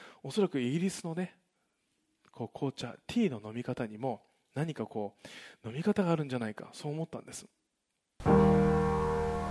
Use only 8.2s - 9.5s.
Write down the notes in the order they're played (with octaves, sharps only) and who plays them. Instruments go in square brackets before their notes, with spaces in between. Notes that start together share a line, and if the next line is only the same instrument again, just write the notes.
[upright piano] D#2 D#3 G3